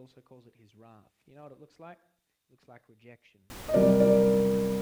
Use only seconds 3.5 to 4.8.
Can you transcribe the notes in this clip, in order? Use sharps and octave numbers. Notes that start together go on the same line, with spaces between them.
D#5
C3 G3 A#4 D5
A#4 D5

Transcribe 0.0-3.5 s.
also calls it his wrath. You know what it looks like? Looks like rejection.